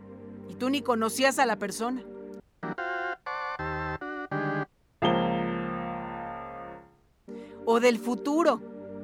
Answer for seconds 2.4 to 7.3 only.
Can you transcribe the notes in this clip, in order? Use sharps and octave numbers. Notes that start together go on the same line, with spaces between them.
E3 F#3 G3 A#3 D4
F4 F#4 C5 F5 G5
C5 D5 F#5 A5 C#6 D6
D#2 G4 C5 A5 E6
D4 F#4
D3 D#3 G3 G#3 D4 G4
C#2 F3 A#3 G7